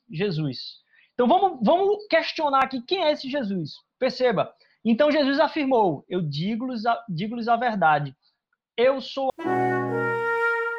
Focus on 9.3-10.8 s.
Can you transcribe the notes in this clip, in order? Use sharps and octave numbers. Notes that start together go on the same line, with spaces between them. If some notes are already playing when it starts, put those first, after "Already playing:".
E4
E2 B2 G#3 C#4 F#4
A#4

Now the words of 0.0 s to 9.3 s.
Jesus. Então, vamos, vamos questionar aqui quem é esse Jesus. Perceba. Então, Jesus afirmou: Eu digo-lhes a, digo a verdade. Eu sou